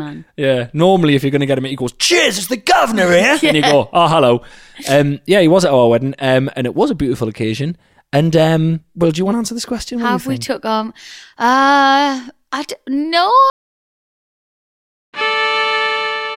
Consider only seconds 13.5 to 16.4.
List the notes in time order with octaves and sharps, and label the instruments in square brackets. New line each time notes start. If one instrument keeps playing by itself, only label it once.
[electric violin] A4 D5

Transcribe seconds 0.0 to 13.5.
man. Yeah, normally if you're going to get him, he goes, "Cheers, it's the governor here," and you go, "Oh, hello." Um, yeah, he was at our wedding, um, and it was a beautiful occasion. And um, well, do you want to answer this question? What Have we took on? Uh, I d- no,